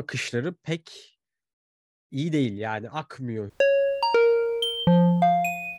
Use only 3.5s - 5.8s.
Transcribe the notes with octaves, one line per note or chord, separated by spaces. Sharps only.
C#5
A#5
A#4
G7
F3
F5
D#7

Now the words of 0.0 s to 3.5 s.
akışları pek iyi değil. Yani akmıyor